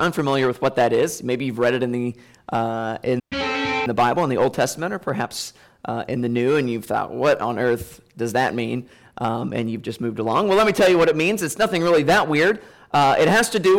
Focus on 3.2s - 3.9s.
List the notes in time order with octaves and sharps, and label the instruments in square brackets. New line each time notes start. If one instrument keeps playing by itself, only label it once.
[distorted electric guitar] C#4
[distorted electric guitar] C4 [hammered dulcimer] A4
[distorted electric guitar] C#4
C4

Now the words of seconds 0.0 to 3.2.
unfamiliar with what that is, maybe you've read it in the, uh, in